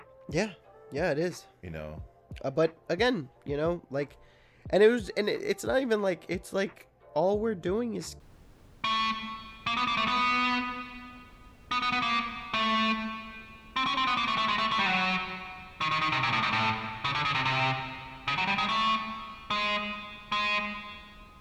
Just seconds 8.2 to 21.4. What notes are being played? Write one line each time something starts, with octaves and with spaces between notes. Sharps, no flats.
A3
A#3
B3
A#3
A3
B3
B3
B3
B3
A#3
A3
C4
C#4
C4
B3
A#3
A3
A3
G#3
A3
A3
G3
F#3
D#3
D#3
D#3
C3
A#2
A2
G#2
A2
C#3
D3
C#3
C3
C3
C#3
F#3
G3
G#3
A3
G#3
G#3